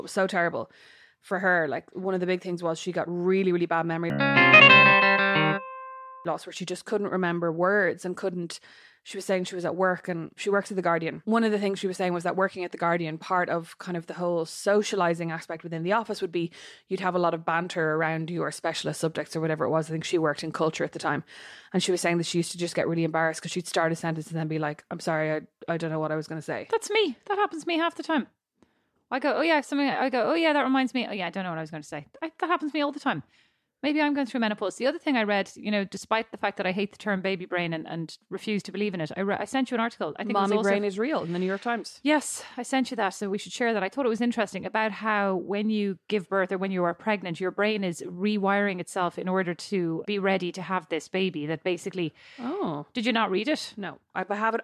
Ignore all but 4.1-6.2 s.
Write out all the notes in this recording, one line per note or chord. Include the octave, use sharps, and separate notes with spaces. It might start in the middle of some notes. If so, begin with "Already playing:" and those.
Already playing: C#2
C#4
C3 F4
C#2 D#5
C#5
G3 C5
G3
G3
G3
D#3